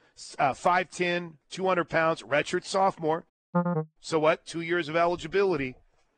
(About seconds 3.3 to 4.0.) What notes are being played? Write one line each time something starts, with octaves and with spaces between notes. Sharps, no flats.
F3
F3
D#3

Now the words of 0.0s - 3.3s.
uh, 5'10, 200 pounds, redshirt sophomore.